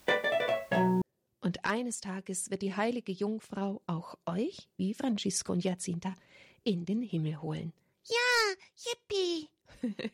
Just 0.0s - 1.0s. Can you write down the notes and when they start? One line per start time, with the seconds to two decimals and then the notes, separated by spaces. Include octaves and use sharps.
0.08 B4 D5
0.24 D5
0.32 E5
0.40 B4 D5
0.48 C#5 E5
0.71 B1 B2 F#3 C#5 E5